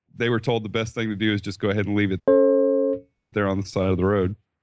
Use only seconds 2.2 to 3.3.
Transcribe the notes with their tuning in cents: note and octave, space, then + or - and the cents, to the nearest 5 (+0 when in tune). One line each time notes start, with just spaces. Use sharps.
C#4 +0 A4 +0 C5 +40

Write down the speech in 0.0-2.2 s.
they were told the best thing to do is just go ahead and leave it